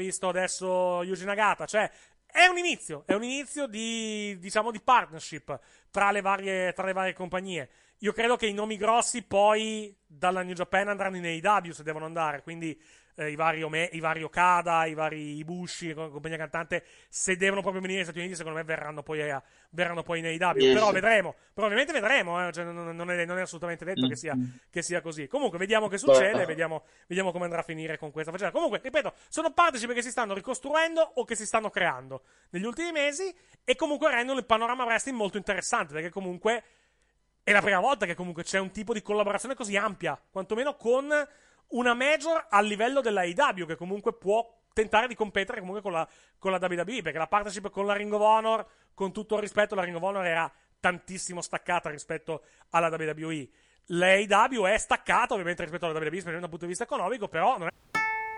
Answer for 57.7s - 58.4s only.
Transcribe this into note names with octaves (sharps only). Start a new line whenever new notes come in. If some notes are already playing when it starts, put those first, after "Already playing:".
A4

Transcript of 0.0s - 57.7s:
visto adesso Yuji Nagata. Cioè, è un inizio, è un inizio di, diciamo, di partnership tra le varie, tra le varie compagnie. Io credo che i nomi grossi poi dalla New Japan andranno in AEW se devono andare, quindi eh, i, vari Ome- i vari Okada, i vari Ibushi, co- compagnia cantante, se devono proprio venire negli Stati Uniti, secondo me verranno poi, a- verranno poi in AEW. Yes. Però vedremo, probabilmente vedremo, eh, cioè, non, non è, non è assolutamente detto Mm. che, sia, che sia così. Comunque, vediamo che succede, Beh. vediamo, vediamo come andrà a finire con questa faccenda. Comunque, ripeto, sono partnership che si stanno ricostruendo o che si stanno creando negli ultimi mesi e comunque rendono il panorama wrestling molto interessante, perché comunque è la prima volta che comunque c'è un tipo di collaborazione così ampia, quantomeno con una major a livello della AEW, che comunque può tentare di competere comunque con la, con la WWE, perché la partnership con la Ring of Honor, con tutto il rispetto, la Ring of Honor era tantissimo staccata rispetto alla WWE. l'AEW è staccato ovviamente rispetto alla WWE da un punto di vista economico, però non